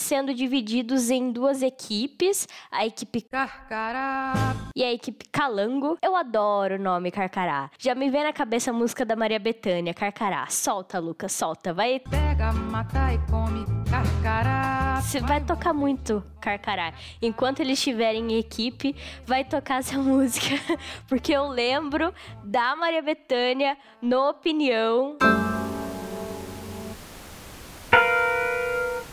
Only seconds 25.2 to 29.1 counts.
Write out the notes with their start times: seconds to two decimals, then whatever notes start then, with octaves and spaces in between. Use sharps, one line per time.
25.21 F#2 G3 A3 C5 D6 E6
27.93 A#4 B4 F5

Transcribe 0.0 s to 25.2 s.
sendo divididos em duas equipes, a equipe Carcará e a equipe Calango. Eu adoro o nome Carcará. Já me vem na cabeça a música da Maria Bethânia, Carcará. Solta, Lucas, solta. Vai. Pega, mata e come Carcará. Você vai tocar muito Carcará. Enquanto eles estiverem em equipe, vai tocar essa música, porque eu lembro da Maria Bethânia no Opinião,